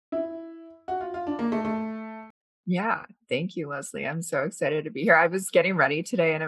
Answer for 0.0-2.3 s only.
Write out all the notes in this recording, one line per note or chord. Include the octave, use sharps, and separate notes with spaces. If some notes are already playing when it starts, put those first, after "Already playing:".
E4
F#4
F4
F4
D4
A#3
A3
A3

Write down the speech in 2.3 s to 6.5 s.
Yeah, thank you, Lesley. I'm so excited to be here. I was getting ready today, and I